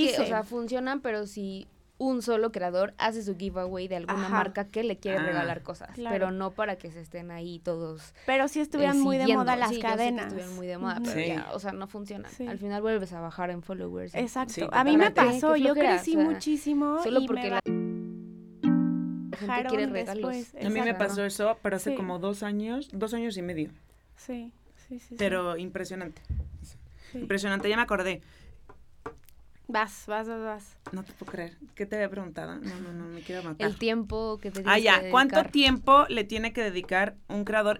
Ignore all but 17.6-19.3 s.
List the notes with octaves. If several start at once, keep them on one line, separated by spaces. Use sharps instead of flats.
F3 A3 F4 A4
F3 B3 D4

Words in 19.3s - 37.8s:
gente bajaron quiere regalos. después. A mí me pasó eso, pero hace Sí. como dos años, dos años y medio. Sí, sí, sí. sí. Pero impresionante. Sí. Impresionante, ya me acordé. Vas, vas, vas, vas. No te puedo creer. ¿Qué te había preguntado? No, no, no, me quiero matar. El tiempo que te Ah, ya. que ¿Cuánto tiempo le tiene que dedicar un creador?